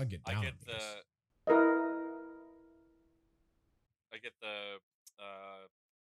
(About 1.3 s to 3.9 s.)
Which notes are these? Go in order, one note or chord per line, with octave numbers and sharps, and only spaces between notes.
E4 A#4 B4 D#5